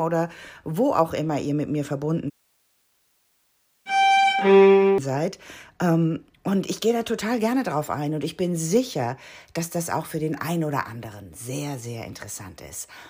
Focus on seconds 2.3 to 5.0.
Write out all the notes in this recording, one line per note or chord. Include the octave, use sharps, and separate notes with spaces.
G5
G3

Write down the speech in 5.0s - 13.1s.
seid. Ähm, und ich gehe da total gerne drauf ein und ich bin sicher, dass das auch für den einen oder anderen sehr, sehr interessant ist.